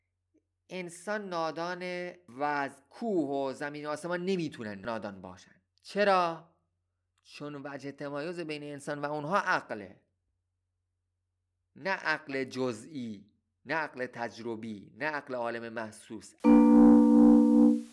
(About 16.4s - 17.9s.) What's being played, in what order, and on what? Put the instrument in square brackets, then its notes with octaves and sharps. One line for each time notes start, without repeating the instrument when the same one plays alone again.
[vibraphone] A#3 D4 B4